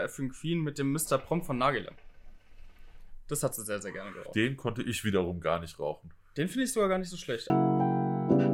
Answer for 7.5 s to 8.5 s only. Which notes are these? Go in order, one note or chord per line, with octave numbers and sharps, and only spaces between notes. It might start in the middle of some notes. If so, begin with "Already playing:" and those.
Already playing: C#3 F#3 A#3 E4 F#5
G5
C#3 G3 B3 E4